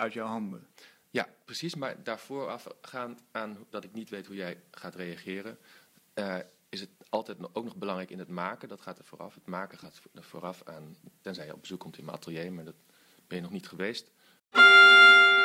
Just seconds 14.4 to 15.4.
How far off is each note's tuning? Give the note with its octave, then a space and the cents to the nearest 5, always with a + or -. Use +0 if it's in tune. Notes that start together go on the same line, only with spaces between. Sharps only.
G4 +0 F5 +0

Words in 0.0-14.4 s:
uit jouw handen. Ja, precies. Maar daarvoor afgaand aan dat ik niet weet hoe jij gaat reageren, eh, is het altijd ook nog belangrijk in het maken. Dat gaat er vooraf. Het maken gaat er vooraf aan, tenzij je op bezoek komt in mijn atelier, maar dat ben je nog niet geweest.